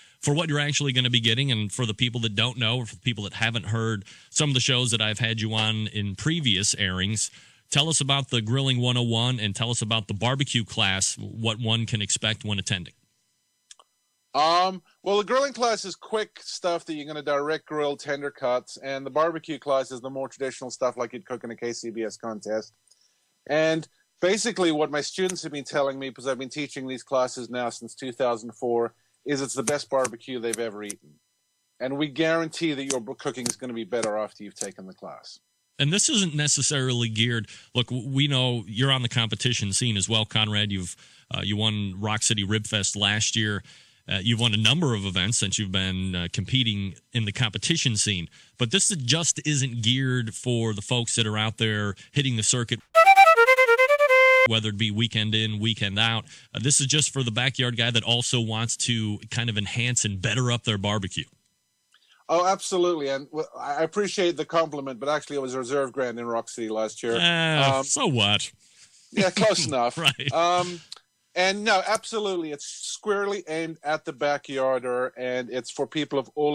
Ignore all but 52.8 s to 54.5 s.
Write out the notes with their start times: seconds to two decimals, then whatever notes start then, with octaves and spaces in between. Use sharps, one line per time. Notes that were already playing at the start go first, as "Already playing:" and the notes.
52.95 E5
53.05 G5
53.16 G5
53.26 E5
53.36 A#4
53.47 C5
53.57 C5
53.67 A#4
53.78 C5
53.88 D5
53.99 D5
54.08 C5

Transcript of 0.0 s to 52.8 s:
for what you're actually going to be getting. And for the people that don't know, or for the people that haven't heard some of the shows that I've had you on in previous airings, tell us about the Grilling 101 and tell us about the barbecue class, what one can expect when attending. Um, well, the grilling class is quick stuff that you're going to direct grill, tender cuts, and the barbecue class is the more traditional stuff like you'd cook in a KCBS contest. And basically what my students have been telling me because I've been teaching these classes now since 2004 is it's the best barbecue they've ever eaten. And we guarantee that your cooking is going to be better after you've taken the class. And this isn't necessarily geared. Look, we know you're on the competition scene as well, Conrad. You've uh, you won Rock City Rib Fest last year, Uh, you've won a number of events since you've been uh, competing in the competition scene, but this just isn't geared for the folks that are out there hitting the circuit,